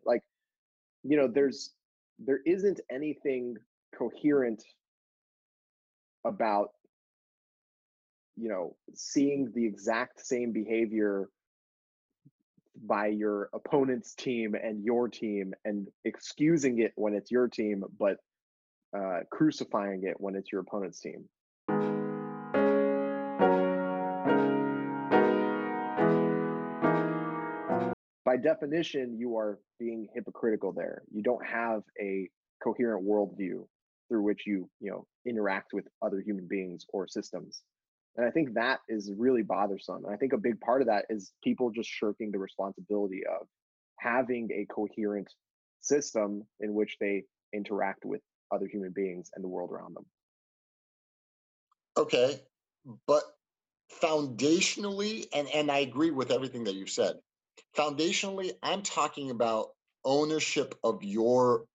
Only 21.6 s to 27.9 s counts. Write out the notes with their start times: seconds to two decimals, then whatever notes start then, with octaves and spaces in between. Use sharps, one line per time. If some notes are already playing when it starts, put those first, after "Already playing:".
21.68 D#3 G#3 B3
22.54 G#3 C#4 G#4
23.39 F#3 C#4 F#4 A#4
24.25 C#3 G#3 D#4 A#4
25.11 G#3 B3 D#4 F#4 A#4
25.97 E3 G#3 B3
26.82 E3 A#3 D#4 G#4
27.68 A#2 F#3 B3 E4